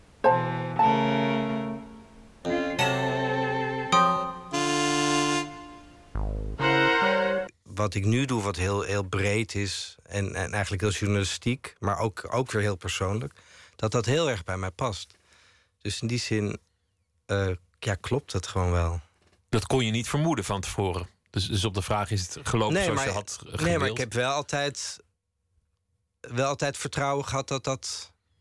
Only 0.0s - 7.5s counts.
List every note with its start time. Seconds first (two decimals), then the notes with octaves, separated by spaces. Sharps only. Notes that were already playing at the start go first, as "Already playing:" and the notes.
0.24 B2 E3 C5 A5
0.79 C#3 A3 A#4 A5
2.45 F2 C#4 F4
2.79 C3 F#3 C4 A4 F#5 A5 A#5 E7
3.92 F3 F#3 G5 C6 D#6
4.54 D3 F4
6.15 G#1
6.60 C#3 E4 A#4 C5 F#5
7.02 G3 C#5